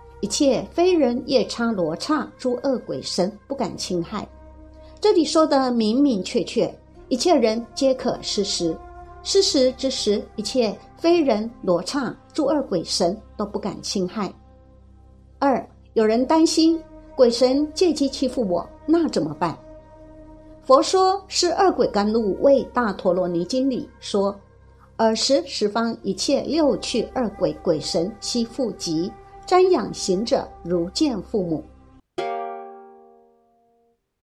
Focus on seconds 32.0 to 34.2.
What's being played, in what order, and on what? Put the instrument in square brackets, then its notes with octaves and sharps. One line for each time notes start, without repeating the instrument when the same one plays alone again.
[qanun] A#3 G4 C#5 F5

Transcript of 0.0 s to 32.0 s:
一切非人、夜叉、罗刹诸恶鬼神不敢侵害。这里说的明明确确，一切人皆可施食。施食之时，一切非人、罗刹。诸二鬼神都不敢侵害。二有人担心鬼神借机欺负我，那怎么办？佛说是二鬼甘露为大陀罗尼经里说，尔时十方一切六趣二鬼鬼神悉复及瞻仰行者如见父母，